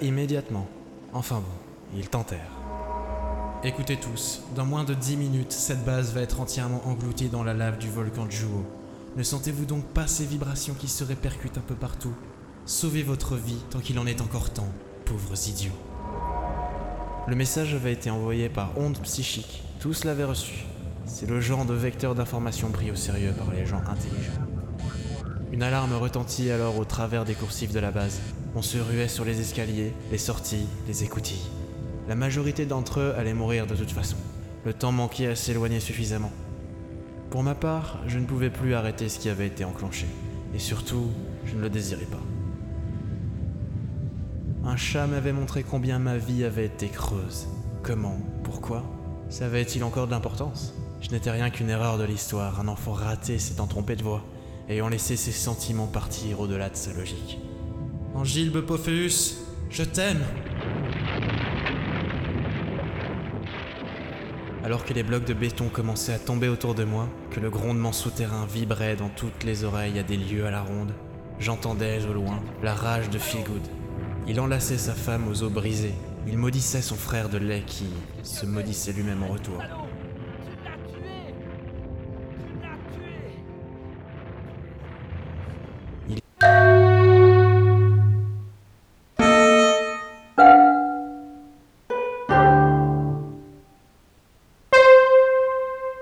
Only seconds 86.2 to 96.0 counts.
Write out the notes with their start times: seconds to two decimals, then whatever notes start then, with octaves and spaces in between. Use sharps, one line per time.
86.41 G#2 F#4 E5 F5 G6
89.19 A#3 A4 D#5
90.38 D4 B4 F5 F#5
91.90 B4
92.29 D2 A2 D3 D4 G4 C5
94.73 C5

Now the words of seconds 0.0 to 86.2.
immédiatement. Enfin bon, ils tentèrent. Écoutez tous, dans moins de 10 minutes, cette base va être entièrement engloutie dans la lave du volcan Juo. Ne sentez-vous donc pas ces vibrations qui se répercutent un peu partout? Sauvez votre vie tant qu'il en est encore temps, pauvres idiots. Le message avait été envoyé par onde psychique. Tous l'avaient reçu. C'est le genre de vecteur d'information pris au sérieux par les gens intelligents. Une alarme retentit alors au travers des coursifs de la base. On se ruait sur les escaliers, les sorties, les écoutilles. La majorité d'entre eux allaient mourir de toute façon. Le temps manquait à s'éloigner suffisamment. Pour ma part, je ne pouvais plus arrêter ce qui avait été enclenché. Et surtout, je ne le désirais pas. Un chat m'avait montré combien ma vie avait été creuse. Comment? Pourquoi? Ça avait-il encore de l'importance? Je n'étais rien qu'une erreur de l'histoire, un enfant raté s'étant trompé de voix, ayant laissé ses sentiments partir au-delà de sa logique. Angilbe Pophéus, je t'aime Alors que les blocs de béton commençaient à tomber autour de moi, que le grondement souterrain vibrait dans toutes les oreilles à des lieues à la ronde, j'entendais au loin la rage de Feelgood. Il enlaçait sa femme aux os brisés, il maudissait son frère de lait qui se maudissait lui-même en retour. Il